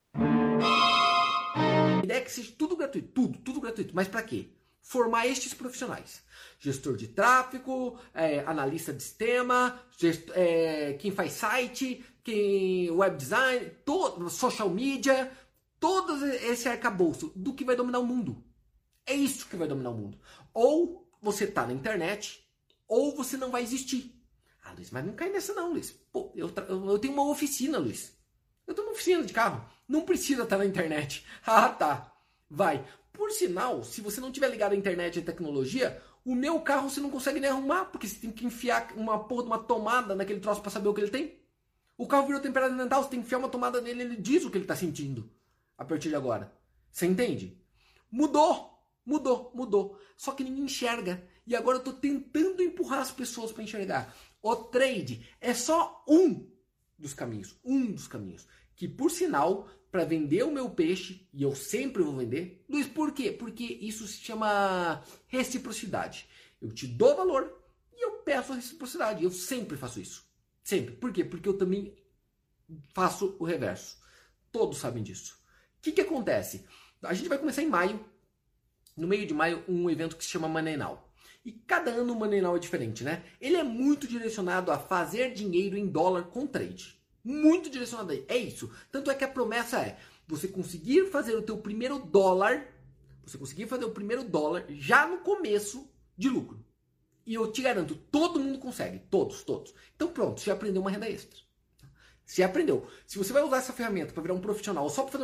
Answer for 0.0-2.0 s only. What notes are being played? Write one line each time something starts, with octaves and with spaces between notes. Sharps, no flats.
D#2 D3
F5 C6 C#6 D#6 E6
C3 F#3 D#4 A4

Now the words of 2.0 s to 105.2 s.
ideia é que seja tudo gratuito. Tudo, tudo gratuito. Mas para quê? Formar estes profissionais. Gestor de tráfego, é, analista de sistema, é, quem faz site, quem web design, todo, social media, todo esse arcabouço do que vai dominar o mundo. É isso que vai dominar o mundo. Ou você tá na internet, ou você não vai existir. Ah, Luiz, mas não cai nessa não, Luiz. Pô, eu, eu tenho uma oficina, Luiz. Eu tenho uma oficina de carro. Não precisa estar na internet. Ah, tá. Vai. Por sinal, se você não tiver ligado à internet e tecnologia, o meu carro você não consegue nem arrumar, porque você tem que enfiar uma porra de uma tomada naquele troço para saber o que ele tem. O carro virou temperatura ambiental, você tem que enfiar uma tomada nele, ele diz o que ele está sentindo a partir de agora. Você entende? Mudou, mudou, mudou. Só que ninguém enxerga. E agora eu estou tentando empurrar as pessoas para enxergar. O trade é só um dos caminhos, um dos caminhos. Que por sinal, para vender o meu peixe, e eu sempre vou vender, Luiz, por quê? Porque isso se chama reciprocidade. Eu te dou valor e eu peço a reciprocidade. Eu sempre faço isso. Sempre. Por quê? Porque eu também faço o reverso. Todos sabem disso. O que, que acontece? A gente vai começar em maio. no meio de maio, um evento que se chama Manenal. E cada ano o Manenal é diferente, né? Ele é muito direcionado a fazer dinheiro em dólar com trade. Muito direcionado aí. É isso. Tanto é que a promessa é você conseguir fazer o teu primeiro dólar, você conseguir fazer o primeiro dólar já no começo de lucro. E eu te garanto, todo mundo consegue. Todos, todos. Então pronto, você aprendeu uma renda extra. Você aprendeu. Se você vai usar essa ferramenta para virar um profissional só para fazer